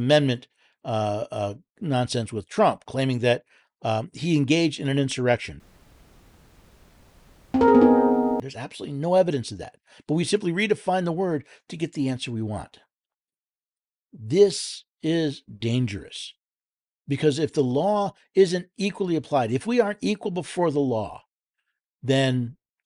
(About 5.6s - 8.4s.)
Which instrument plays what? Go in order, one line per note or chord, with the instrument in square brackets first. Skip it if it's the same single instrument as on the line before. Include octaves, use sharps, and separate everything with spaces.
[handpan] C4
A#4
G#4
B3
D#4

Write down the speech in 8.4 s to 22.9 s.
There's absolutely no evidence of that, but we simply redefine the word to get the answer we want. This is dangerous because if the law isn't equally applied, if we aren't equal before the law, then